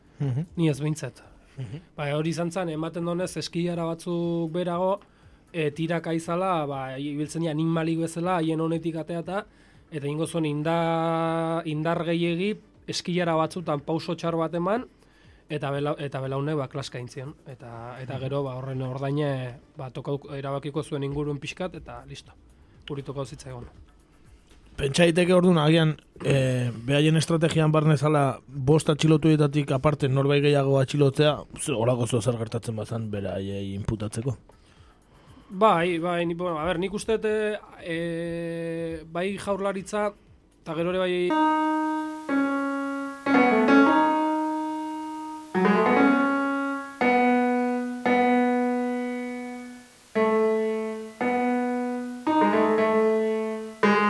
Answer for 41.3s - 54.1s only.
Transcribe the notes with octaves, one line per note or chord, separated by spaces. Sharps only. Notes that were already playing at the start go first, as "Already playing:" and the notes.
Already playing: D#4
C#4
C#4
B3
A3
C#4
D#4
F#3
G#3
A3
B3
C#4
B3
B3
A3
B3
D#4
G#3
A3
A3
G#3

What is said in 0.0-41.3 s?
Mhm. Ni ez behintzat. Mm Ba, hori izan zen, ematen donez, eskiara batzuk berago, e, tirak aizala, ba, ibiltzen ja, nin malik bezala, haien honetik ateata, eta ingo zuen indar, indar gehiegi, eskiara batzutan pauso txar bat eman, eta bela, eta belaune ba klaska intzion eta eta gero ba horren ordaine ba toka erabakiko zuen inguruen pixkat eta listo. Puritoko zitza egon Pentsa daiteke orduan agian e, behaien estrategian barnezala bost atxilotuetatik aparte norbait gehiago atxilotzea horako zo zer gertatzen bazan beraiei inputatzeko Bai, bai, ni, bueno, a ber, nik uste e, bai jaurlaritza Eta gero ere bai